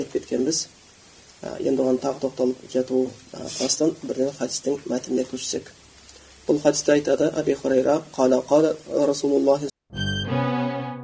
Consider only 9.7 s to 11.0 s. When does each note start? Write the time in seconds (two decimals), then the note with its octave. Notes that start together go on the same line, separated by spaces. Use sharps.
9.93 G1 G6
10.27 C3 B3 C#4